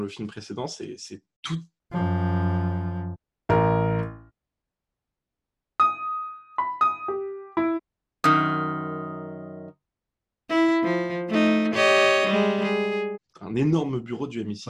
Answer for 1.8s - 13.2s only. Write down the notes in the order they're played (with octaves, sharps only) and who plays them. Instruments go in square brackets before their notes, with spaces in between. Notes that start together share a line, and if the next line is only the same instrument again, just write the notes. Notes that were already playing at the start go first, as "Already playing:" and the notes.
[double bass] F#2 F3
[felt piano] A1 A#4
[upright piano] D#6
B5
D#6
G4
E4
[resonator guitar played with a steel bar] F#2 D#3 [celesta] D#6
[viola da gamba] E4
F3
A3 D#4
G4 C#5 D#5
G3 G#3
G#4